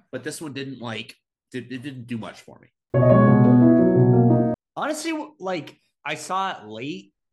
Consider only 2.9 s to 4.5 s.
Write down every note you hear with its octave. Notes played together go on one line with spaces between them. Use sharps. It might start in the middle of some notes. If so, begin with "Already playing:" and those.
B2 C#5
D#5
G#3 C#5
B2
B3
E4
F#3
B2
A#3
D#4